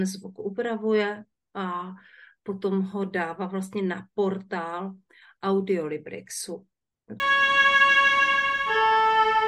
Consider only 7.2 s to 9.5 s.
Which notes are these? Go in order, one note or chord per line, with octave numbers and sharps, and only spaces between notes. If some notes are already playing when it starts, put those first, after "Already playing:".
Already playing: C#5
A4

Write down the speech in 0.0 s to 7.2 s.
zvuk upravuje a potom ho dává vlastně na portál Audiolibrixu.